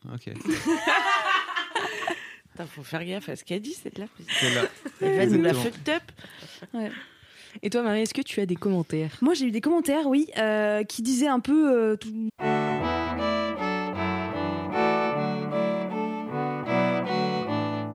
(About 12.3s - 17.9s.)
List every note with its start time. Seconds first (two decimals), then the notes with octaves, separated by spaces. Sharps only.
12.40 D3 A3 F#4 A4 E5
12.79 E2 E3 B3 E4
13.17 A3 E4 D5
13.56 F#3 D4 A4
13.95 F#2 F#3 A3 E4
14.34 F#2 E3 D4
14.72 E3 A3 F#4 A4 D5
15.12 D3 F#3 A3 F#4
15.50 F#3 A3 E4 D5
15.89 A3 D4 A4
16.28 D3 B3 F#4
16.67 B2 F#3 B3 E4 D5
17.06 D3 F#3 A3 F#4 B4
17.44 A2 E3 D4